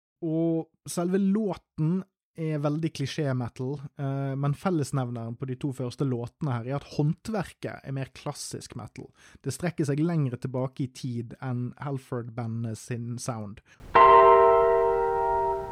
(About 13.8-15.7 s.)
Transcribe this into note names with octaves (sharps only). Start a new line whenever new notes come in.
G4 A#4 E5 A#5 C6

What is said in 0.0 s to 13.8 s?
Og selve låten er veldig klisjé-metal, eh, men fellesnevneren på de to første låtene her er at håndverket er mer klassisk metal. Det strekker seg lengre tilbake i tid enn Halford-bandet sin sound.